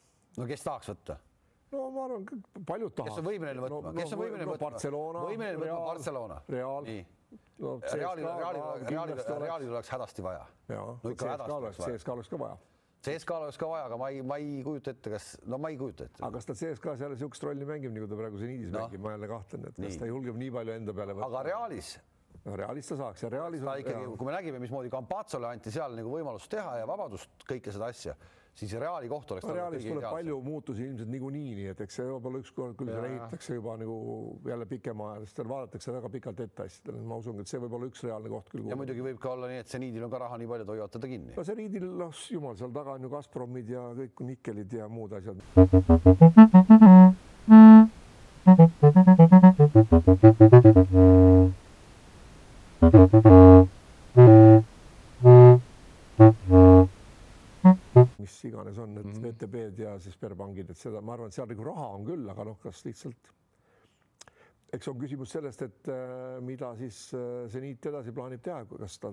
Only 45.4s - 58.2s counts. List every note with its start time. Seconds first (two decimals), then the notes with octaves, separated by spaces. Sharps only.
45.57 F#2
45.73 F#2
45.89 E2
46.06 F#2
46.21 E3
46.38 A3
46.54 F#3
46.70 A3
46.81 A3
46.86 F#3
47.50 A3
48.47 F#3
48.59 E3
48.83 D3
48.96 F#3
49.07 F#3
49.19 E3
49.32 F#3
49.43 F#3
49.59 D3
49.75 A2
49.92 E2
50.07 F#2
50.24 A2
50.40 A2
50.52 B2
50.64 A2
50.76 F#2
50.88 F#2
52.82 E2
52.93 A2
52.98 F#2
53.13 A2
53.25 A2
53.30 F#2
54.17 B2
54.27 A2
55.23 B2
56.20 A2
56.44 F#2
57.65 F#3
57.96 B2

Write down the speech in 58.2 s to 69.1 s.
mis iganes on, et mm -hmm. VTB-d ja siis Sberbankid, et seda, ma arvan, et seal nagu raha on küll, aga noh, kas lihtsalt eks on küsimus sellest, et äh, mida siis äh, seniit edasi plaanib teha, kas ta